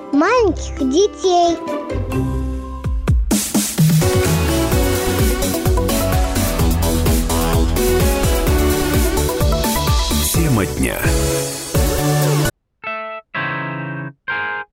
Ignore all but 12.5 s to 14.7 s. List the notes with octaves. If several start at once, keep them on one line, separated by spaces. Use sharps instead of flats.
A4 E5
C#3 E3 D#4 C5 C#5 E5
G#4 A#4 C5